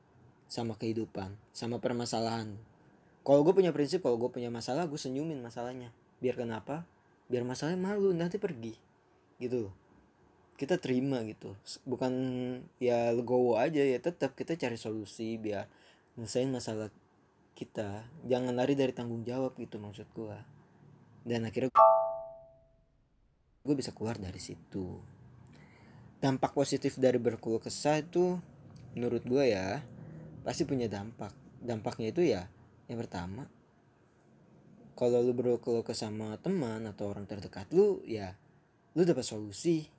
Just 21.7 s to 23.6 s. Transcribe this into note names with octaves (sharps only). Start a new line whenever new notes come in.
E5 G5 A5 C#6 D6 E6